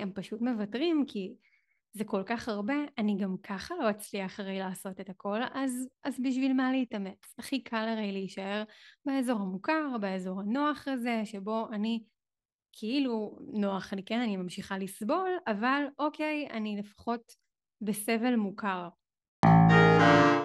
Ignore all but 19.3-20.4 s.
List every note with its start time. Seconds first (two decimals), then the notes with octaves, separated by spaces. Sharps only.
19.43 A1
19.69 D#3 G#4 A#4
19.98 A#2 D3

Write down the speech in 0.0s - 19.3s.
הם פשוט מוותרים כי זה כל כך הרבה אני גם ככה לא אצליח הרי לעשות את הכל אז, אז בשביל מה להתאמץ? הכי קל הרי להישאר באזור המוכר באזור הנוח הזה שבו אני כאילו נוח לי, כן, אני ממשיכה לסבול, אבל אוקיי, אני לפחות בסבל מוכר.